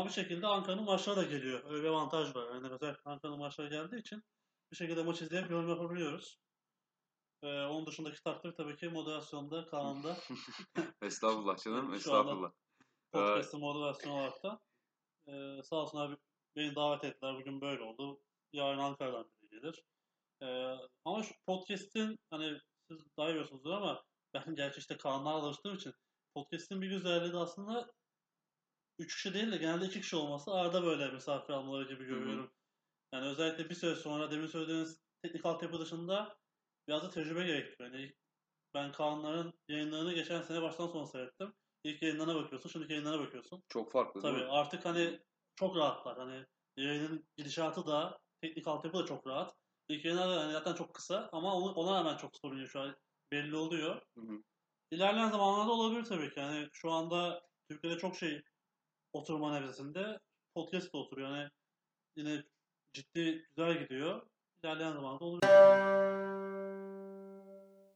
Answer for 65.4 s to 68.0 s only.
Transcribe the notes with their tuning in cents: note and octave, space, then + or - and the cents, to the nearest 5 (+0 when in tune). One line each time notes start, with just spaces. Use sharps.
G3 -10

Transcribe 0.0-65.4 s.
bir şekilde Ankara'nın maçları da geliyor. Öyle bir avantaj var. Yani özellikle Ankara'nın maçları geldiği için bir şekilde maç izleyip yorum yapabiliyoruz. E, onun dışındaki takdir tabii ki moderasyonda, Kaan'da. Estağfurullah canım. Estağfurullah. Podcast'ın moderasyon olarak da. Ee, sağ olsun abi beni davet ettiler. Bugün böyle oldu. Yarın Ankara'dan biri gelir. Ee, ama şu podcast'in hani siz daha iyi biliyorsunuzdur ama ben gerçi işte kanallarla alıştığım için podcast'in bir güzelliği de aslında 3 kişi değil de genelde 2 kişi olması arada böyle misafir almaları gibi görüyorum. Yani özellikle bir süre sonra demin söylediğiniz teknik altyapı dışında biraz da tecrübe gerektiriyor. Yani ben Kaanların yayınlarını geçen sene baştan sona seyrettim. İlk yayınlarına bakıyorsun, şimdiki yayınlarına bakıyorsun. Çok farklı Tabii artık hani çok rahatlar. Hani yayının gidişatı da teknik altyapı da çok rahat. İlk yayınlar da hani zaten çok kısa ama onu- ona rağmen çok sorun yok şu an belli oluyor. Hı hı. İlerleyen zamanlarda olabilir tabii ki. Yani şu anda Türkiye'de çok şey oturma nevresinde podcast da oturuyor. Yani yine ciddi güzel gidiyor. İlerleyen zamanlarda olur